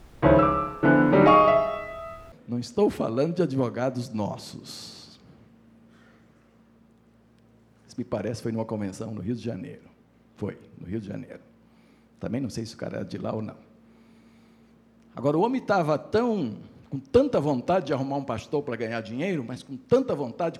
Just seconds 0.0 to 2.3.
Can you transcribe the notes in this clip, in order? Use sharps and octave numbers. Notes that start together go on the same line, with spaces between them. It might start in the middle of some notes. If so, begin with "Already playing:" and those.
C#2 D#3 F3 C#4 E4
D6 E6
D3 E3 F3 B3
D3 F#3 G3 D#4
G#4 D#5 F5 C#6 D#6
E5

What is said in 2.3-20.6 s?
Não estou falando de advogados nossos. Isso me parece foi numa convenção no Rio de Janeiro. Foi, no Rio de Janeiro. Também não sei se o cara era de lá ou não. Agora, o homem estava tão com tanta vontade de arrumar um pastor para ganhar dinheiro, mas com tanta vontade de